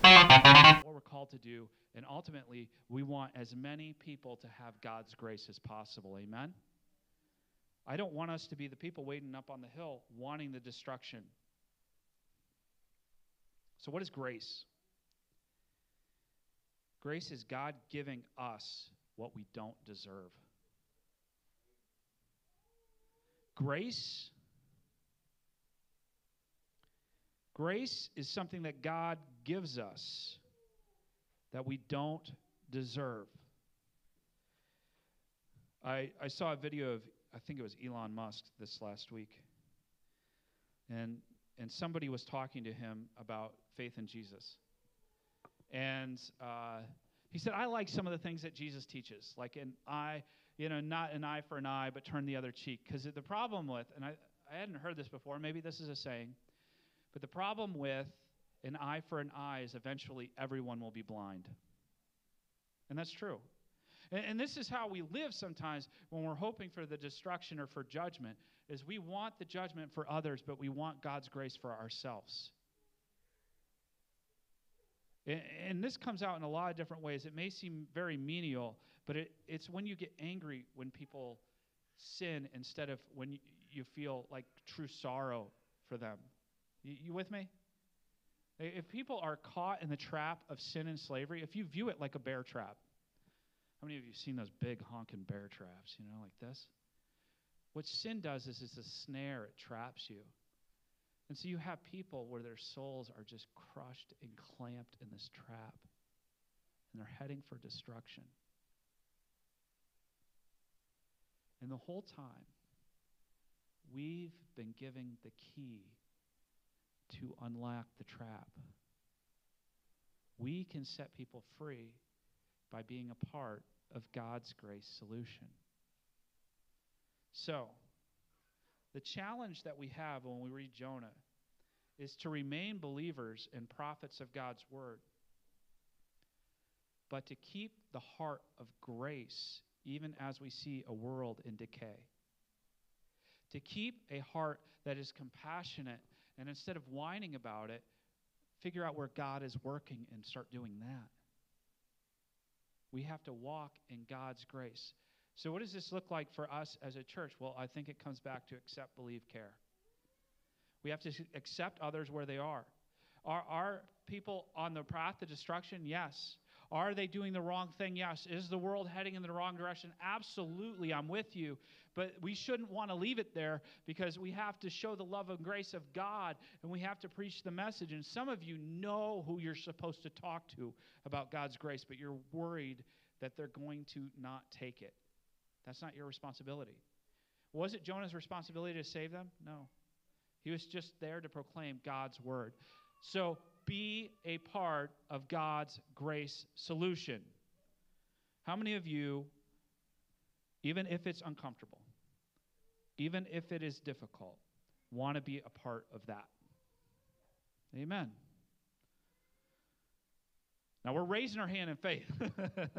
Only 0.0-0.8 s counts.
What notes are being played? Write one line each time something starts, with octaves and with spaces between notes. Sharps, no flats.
F#3
F3
C3
C#3
D3
D#3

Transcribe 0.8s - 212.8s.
what we're called to do. And ultimately, we want as many people to have God's grace as possible. Amen? I don't want us to be the people waiting up on the hill wanting the destruction. So, what is grace? Grace is God giving us what we don't deserve. Grace Grace is something that God gives us that we don't deserve. I, I saw a video of, I think it was Elon Musk this last week. And, and somebody was talking to him about faith in Jesus. And uh, he said, I like some of the things that Jesus teaches, like and eye, you know, not an eye for an eye, but turn the other cheek. Because the problem with, and I, I hadn't heard this before, maybe this is a saying, but the problem with an eye for an eye is eventually everyone will be blind. And that's true. And, and, this is how we live sometimes when we're hoping for the destruction or for judgment is we want the judgment for others, but we want God's grace for ourselves. And this comes out in a lot of different ways. It may seem very menial, but it, it's when you get angry when people sin instead of when you feel like true sorrow for them. You, you with me? If people are caught in the trap of sin and slavery, if you view it like a bear trap, how many of you have seen those big honking bear traps, you know, like this? What sin does is it's a snare, it traps you. And so you have people where their souls are just crushed and clamped in this trap, and they're heading for destruction. And the whole time, we've been giving the key to unlock the trap. We can set people free by being a part of God's grace solution. So, the challenge that we have when we read Jonah is to remain believers and prophets of God's word, but to keep the heart of grace even as we see a world in decay. To keep a heart that is compassionate and instead of whining about it, figure out where God is working and start doing that. We have to walk in God's grace. So, what does this look like for us as a church? Well, I think it comes back to accept, believe, care. We have to accept others where they are. Are, are people on the path to destruction? Yes. Are they doing the wrong thing? Yes. Is the world heading in the wrong direction? Absolutely, I'm with you. But we shouldn't want to leave it there because we have to show the love and grace of God and we have to preach the message. And some of you know who you're supposed to talk to about God's grace, but you're worried that they're going to not take it. That's not your responsibility. Was it Jonah's responsibility to save them? No. He was just there to proclaim God's word. So be a part of God's grace solution. How many of you, even if it's uncomfortable, even if it is difficult, want to be a part of that? Amen. Now we're raising our hand in faith.